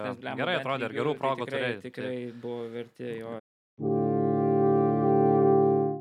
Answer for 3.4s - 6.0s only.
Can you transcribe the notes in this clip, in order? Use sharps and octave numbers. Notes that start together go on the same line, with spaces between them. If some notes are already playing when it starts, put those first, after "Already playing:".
A2 D3 F4 G4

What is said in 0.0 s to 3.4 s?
nes blemba, Gerai atrodė ir gerų tai progų tikrai, turėjo, Tikrai buvo verti jo.